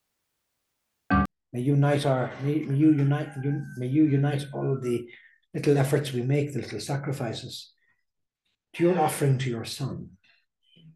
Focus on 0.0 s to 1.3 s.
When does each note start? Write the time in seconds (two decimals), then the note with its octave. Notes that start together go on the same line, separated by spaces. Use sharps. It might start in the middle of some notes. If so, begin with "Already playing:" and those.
1.10 D2 G2 G3 C#4 D6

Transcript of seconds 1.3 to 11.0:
may you unite our, may, you unite, may you unite all of the little efforts we make, the little sacrifices, to your offering to your Son,